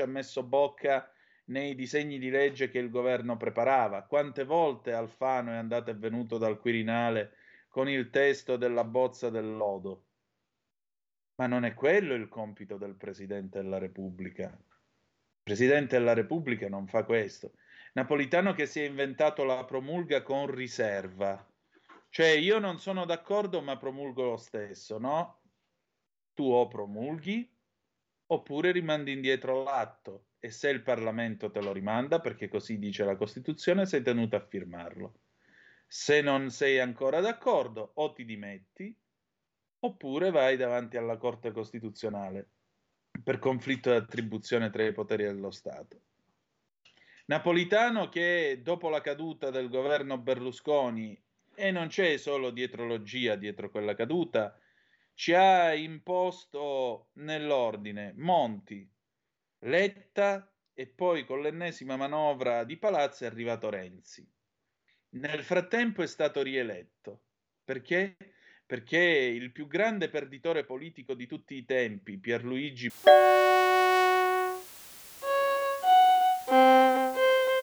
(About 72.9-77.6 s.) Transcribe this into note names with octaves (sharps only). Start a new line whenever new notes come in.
F#4 D5 F#5
C#5
F#5
C4
C5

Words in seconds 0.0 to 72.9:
ha messo bocca nei disegni di legge che il governo preparava. Quante volte Alfano è andato e venuto dal Quirinale con il testo della bozza del lodo. Ma non è quello il compito del Presidente della Repubblica. Il Presidente della Repubblica non fa questo. Napolitano che si è inventato la promulga con riserva. Cioè io non sono d'accordo ma promulgo lo stesso, no? Tu o promulghi oppure rimandi indietro l'atto e se il Parlamento te lo rimanda, perché così dice la Costituzione, sei tenuto a firmarlo. Se non sei ancora d'accordo, o ti dimetti, oppure vai davanti alla Corte Costituzionale per conflitto di attribuzione tra i poteri dello Stato. Napolitano che dopo la caduta del governo Berlusconi, e non c'è solo dietrologia dietro quella caduta, ci ha imposto nell'ordine Monti, Letta e poi con l'ennesima manovra di palazzo è arrivato Renzi. Nel frattempo è stato rieletto. Perché? Perché il più grande perditore politico di tutti i tempi, Pierluigi